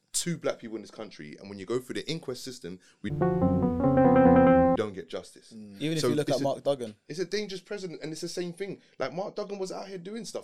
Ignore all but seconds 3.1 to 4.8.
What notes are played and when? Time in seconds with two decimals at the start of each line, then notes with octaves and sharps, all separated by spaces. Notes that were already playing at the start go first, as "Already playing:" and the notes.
Already playing: F#2 D3 E3 F4
3.21 F3 F#4
3.42 F#2 C4
3.63 F2 B3
3.80 C#4
3.84 C#3 C4
3.97 C4
4.05 F3 B3
4.16 C4
4.25 F2 B3
4.36 C4
4.47 E2 C4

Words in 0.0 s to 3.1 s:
to black people in this country, and when you go through the inquest system, we